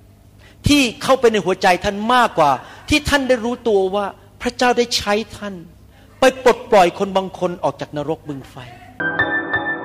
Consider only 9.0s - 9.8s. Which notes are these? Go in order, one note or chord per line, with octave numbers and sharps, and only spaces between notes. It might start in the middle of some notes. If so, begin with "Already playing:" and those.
Already playing: G2 E3 E4 F#6 G6
A6
A6